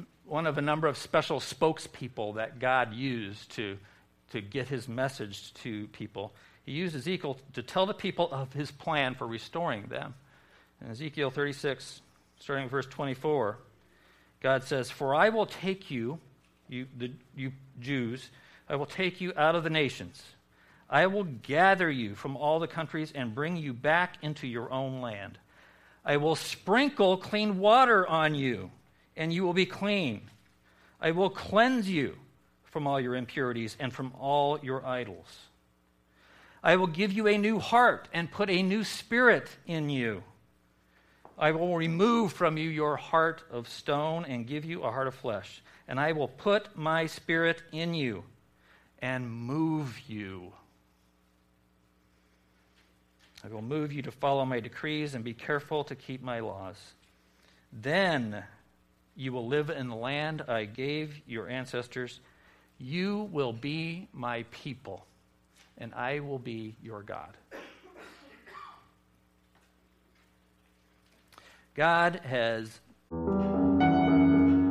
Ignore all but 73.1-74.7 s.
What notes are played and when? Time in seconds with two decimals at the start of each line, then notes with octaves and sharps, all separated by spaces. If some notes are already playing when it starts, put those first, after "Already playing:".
Already playing: E2
73.27 G3
73.54 F#2
73.80 E3 F#5
74.07 F#2
74.34 F#2